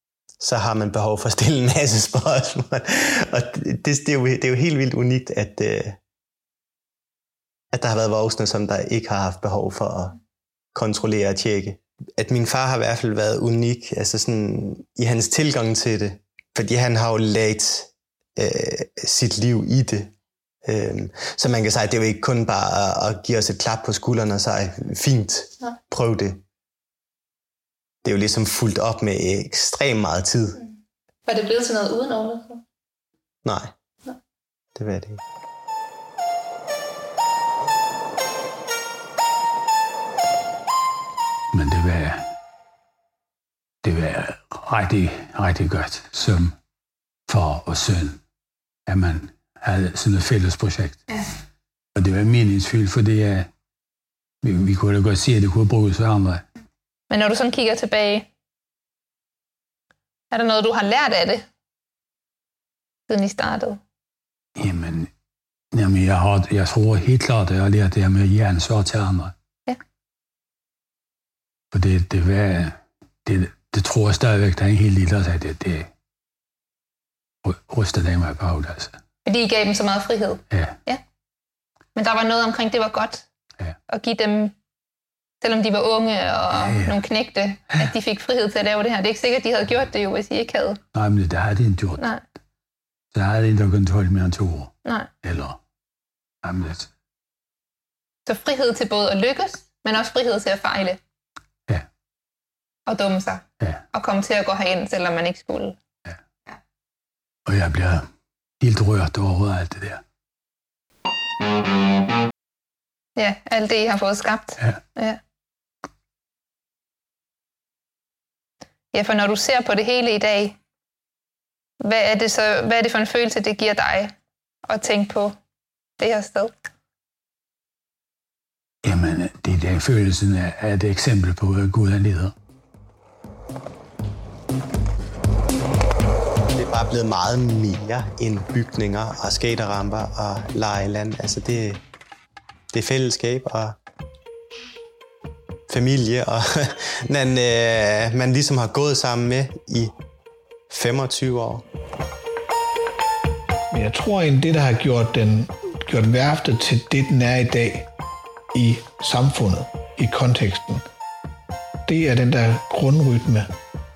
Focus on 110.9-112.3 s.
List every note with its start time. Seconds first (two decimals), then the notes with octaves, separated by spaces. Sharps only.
111.06 A#5
111.41 G#2
111.64 G2
112.09 A#2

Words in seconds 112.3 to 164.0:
Ja, alt det, I har fået skabt. Ja. ja. Ja, for når du ser på det hele i dag, hvad er det, så, hvad er det for en følelse, det giver dig at tænke på det her sted? Jamen, det er den følelsen af et eksempel på, at Gud er leder. Det er bare blevet meget mere end bygninger og skaterramper og lejeland. Altså det, det er fællesskab og familie, og man, øh, man ligesom har gået sammen med i 25 år. Men jeg tror egentlig, det, der har gjort, den, gjort værftet til det, den er i dag i samfundet, i konteksten, det er den der grundrytme,